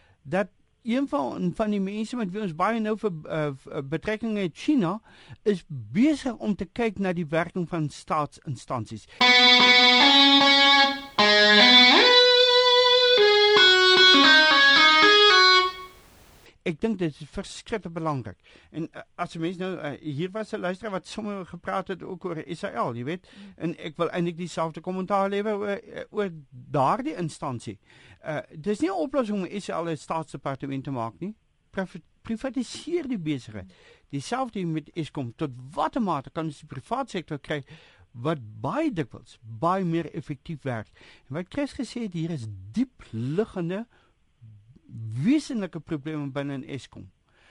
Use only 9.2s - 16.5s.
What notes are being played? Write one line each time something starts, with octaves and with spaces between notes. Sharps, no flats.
B3
B3
C#4
C#4
G#3
B3
B4
G#4
F#4
F#4
C#4
D#4
C#4
D#4
G#4
F#4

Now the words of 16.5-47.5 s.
Ek dink dit is verskriklik belangrik. En uh, as jy mens nou uh, hier was 'n luisteraar wat sommer gepraat het ook oor Israel, jy weet, en ek wil eintlik dieselfde kommentaar lewer oor, oor daardie instansie. Uh dis nie 'n oplossing om Israel 'n staatsdepartement te maak nie. Profit privatiseer die besigheid. Dieselfde met Eskom tot watter mate kan ons die private sektor kry wat baie dikwels baie meer effektief werk. En wat Chris gesê het hier is diep liggende wesenlike probleme binne in Eskom.